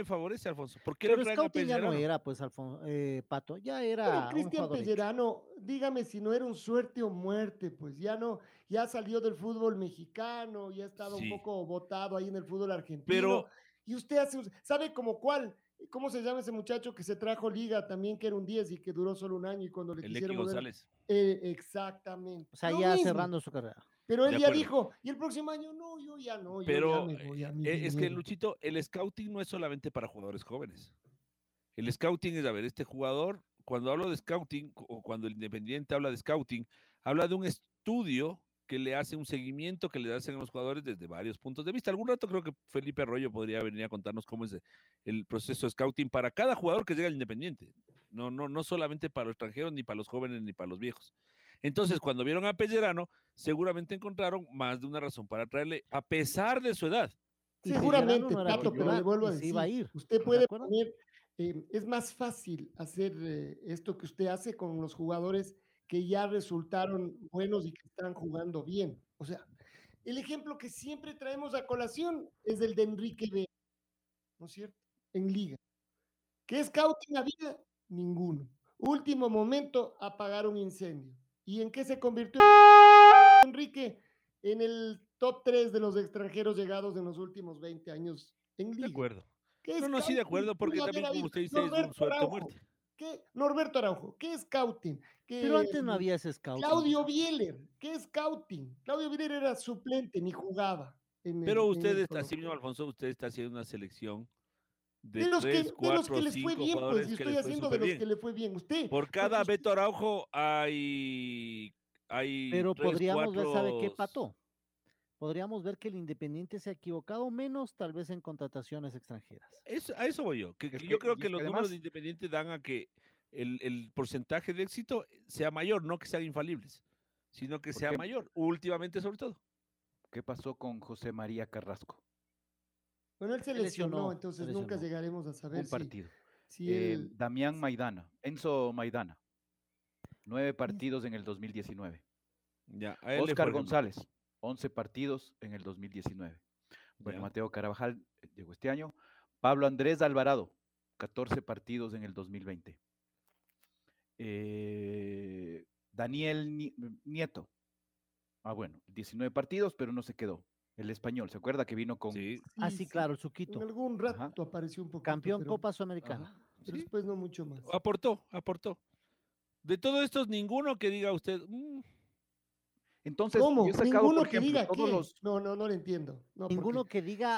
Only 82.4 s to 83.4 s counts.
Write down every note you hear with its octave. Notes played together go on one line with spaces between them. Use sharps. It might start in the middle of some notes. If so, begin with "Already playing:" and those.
Already playing: G#4
G5